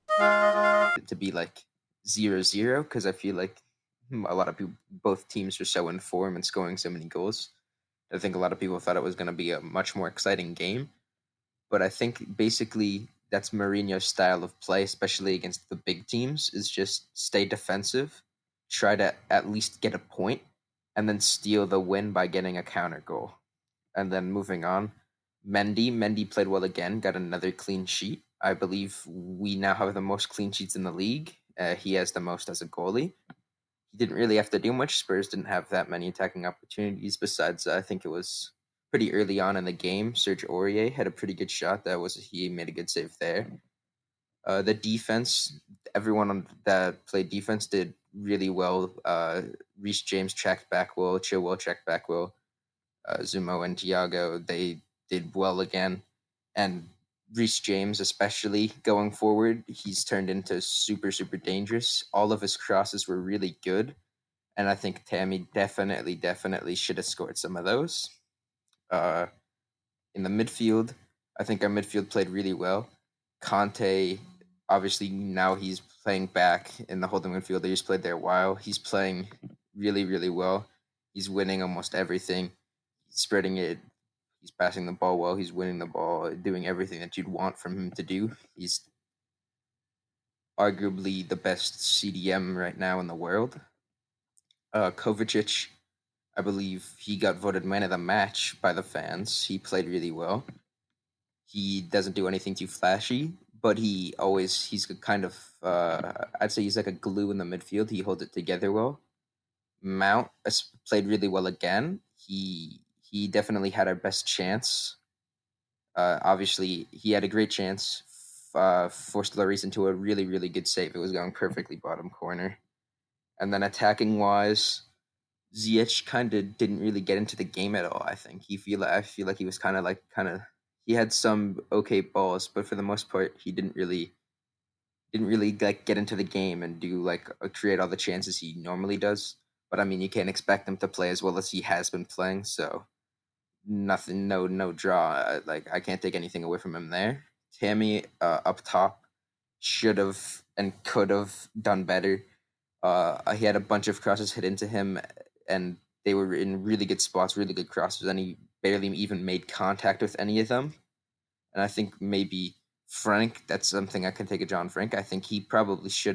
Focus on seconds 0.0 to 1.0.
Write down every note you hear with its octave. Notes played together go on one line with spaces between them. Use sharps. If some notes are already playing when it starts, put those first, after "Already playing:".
D#5
G#3 F4 F5
F5
D#5
G#3 F4
F5
D#5
F5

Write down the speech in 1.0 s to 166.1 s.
it to be like zero zero because I feel like hmm, a lot of people, both teams are so in form and scoring so many goals. I think a lot of people thought it was going to be a much more exciting game, but I think basically that's Mourinho's style of play, especially against the big teams, is just stay defensive, try to at least get a point, and then steal the win by getting a counter goal. And then moving on, Mendy, Mendy played well again, got another clean sheet. I believe we now have the most clean sheets in the league, uh, he has the most as a goalie. He didn't really have to do much. Spurs didn't have that many attacking opportunities. Besides, I think it was pretty early on in the game. Serge Aurier had a pretty good shot. That was he made a good save there. Uh, the defense, everyone on that played defense did really well. Uh, James tracked back well. Chilwell checked back well. Uh, Zouma and Thiago they did well again, and Reece James, especially going forward, he's turned into super, super dangerous. All of his crosses were really good. And I think Tammy definitely, definitely should have scored some of those. Uh, in the midfield, I think our midfield played really well. Kanté, obviously now he's playing back in the holding midfield. He's played there a while. He's playing really, really well. He's winning almost everything. Spreading it. He's passing the ball well. He's winning the ball, doing everything that you'd want from him to do. He's arguably the best CDM right now in the world. Uh, Kovacic, I believe he got voted man of the match by the fans. He played really well. He doesn't do anything too flashy, but he always he's kind of uh, I'd say he's like a glue in the midfield. He holds it together well. Mount played really well again. He he definitely had our best chance. Uh, obviously, he had a great chance. Uh, forced Lloris into a really really good save. It was going perfectly bottom corner. And then attacking wise, Ziyech kind of didn't really get into the game at all. I think he feel I feel like he was kind of like kind of he had some okay balls, but for the most part, he didn't really didn't really like get into the game and do like uh, create all the chances he normally does. But I mean, you can't expect him to play as well as he has been playing. So nothing, no, no draw. Like I can't take anything away from him there. Tammy uh, up top should have and could have done better. Uh, he had a bunch of crosses hit into him, and they were in really good spots, really good crosses, and he barely even made contact with any of them. And I think maybe Frank, that's something I can take a John Frank. I think he probably should